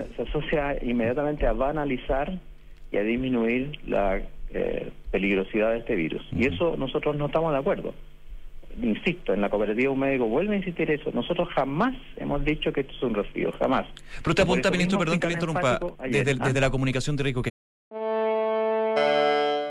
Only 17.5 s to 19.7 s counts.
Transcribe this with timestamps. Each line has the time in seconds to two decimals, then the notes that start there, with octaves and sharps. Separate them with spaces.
17.93 A3
18.96 D3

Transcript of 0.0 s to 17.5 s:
se, asocia inmediatamente a banalizar y a disminuir la eh, peligrosidad de este virus. Y eso nosotros no estamos de acuerdo insisto, en la cooperativa un médico vuelve a insistir eso. Nosotros jamás hemos dicho que esto es un resfrío, jamás. Pero usted apunta, ministro, perdón que le interrumpa, desde, desde, la comunicación de riesgo, que